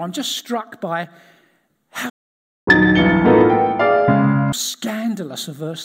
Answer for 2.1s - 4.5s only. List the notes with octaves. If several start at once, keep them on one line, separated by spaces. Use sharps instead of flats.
D#1 F#3 D#4 A6
B1 G2 E3 C#7 G7
A2 A#3 B3 D#4 F4 A4
G5
G#4 D5 F5
C#3 G#3